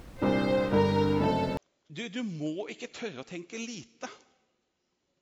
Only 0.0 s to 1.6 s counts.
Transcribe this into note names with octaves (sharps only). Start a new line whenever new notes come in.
C2 A#2 G3 D4 C5
G1 G2 D3 G3 A#4
F#1 F#2 F#3 A3 C4 A4